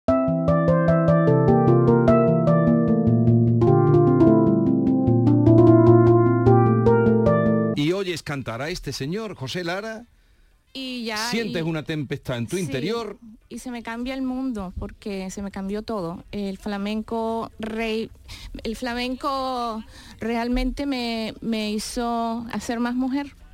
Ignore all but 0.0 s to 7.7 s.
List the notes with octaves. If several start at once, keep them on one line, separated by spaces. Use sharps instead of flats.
C4 E5
E3
E3 D5
E3 C5
E3 E5
E3 D5
C3 A4
A#3 G4
C3 F4
A#3 A#4
A#3 E5
E3
E3 D5
A#3
A3
A#2
A#2
A#2
F4
D3 G4
D3
F4
C4
E4
A3
G3
C4
C4
A#2
A#2 D4
A#2 E4
F4
A#2 E4
A#2 F4
A#2 F4
C4
A#2 G4
A3
A3 A#4
A3
E3 D5
A3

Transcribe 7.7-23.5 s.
Y oyes cantar a este señor, José Lara, y ya... Sientes y- una tempestad en tu Sí, interior. Y se me cambia el mundo porque se me cambió todo. El flamenco rey, el flamenco realmente me, me hizo hacer más mujer,